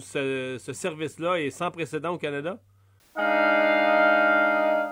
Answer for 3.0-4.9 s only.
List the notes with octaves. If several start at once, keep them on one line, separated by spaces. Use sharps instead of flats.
G#3 D4 D#4 F5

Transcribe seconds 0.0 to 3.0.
ce, ce service-là est sans précédent au Canada?